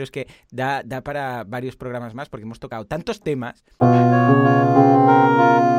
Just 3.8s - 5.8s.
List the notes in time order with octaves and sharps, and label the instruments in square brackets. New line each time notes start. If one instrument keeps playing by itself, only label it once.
[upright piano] B2 [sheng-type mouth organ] F4
[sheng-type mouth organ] C#5
[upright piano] C#3
[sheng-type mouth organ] F4
[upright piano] C#3 [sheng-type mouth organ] C4
[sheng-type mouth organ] A#4
F4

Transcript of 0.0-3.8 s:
es que da, da para varios programas más porque hemos tocado tantos temas